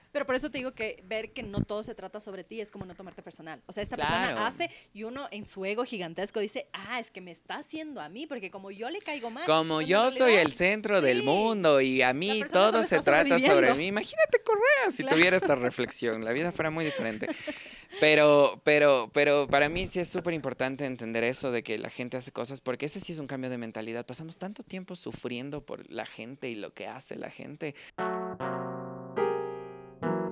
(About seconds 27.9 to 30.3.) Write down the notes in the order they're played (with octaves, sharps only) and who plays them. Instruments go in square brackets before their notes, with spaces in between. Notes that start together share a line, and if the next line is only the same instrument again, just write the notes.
[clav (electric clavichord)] F#3 A3 F#4
C3 F#3 A#3
[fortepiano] G4 G#4 A#4
[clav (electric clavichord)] E3 [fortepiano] F#3 A#3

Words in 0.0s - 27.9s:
Pero por eso te digo que ver que no todo se trata sobre ti es como no tomarte personal. O sea, esta persona hace y uno en su ego gigantesco dice, ah, es que me está haciendo a mí, porque como yo le caigo mal. Como yo soy el centro del mundo y a mí todo se trata sobre mí. Imagínate Correa si tuviera esta reflexión, la vida fuera muy diferente. Pero, pero, pero para mí sí es súper importante entender eso de que la gente hace cosas, porque ese sí es un cambio de mentalidad. Pasamos tanto tiempo sufriendo por la gente y lo que hace la gente,